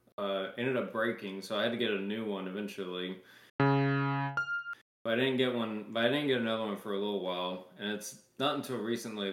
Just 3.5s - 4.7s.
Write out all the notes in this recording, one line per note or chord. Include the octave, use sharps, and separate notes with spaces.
C#3
F6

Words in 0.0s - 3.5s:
uh, ended up breaking, so I had to get a new one eventually.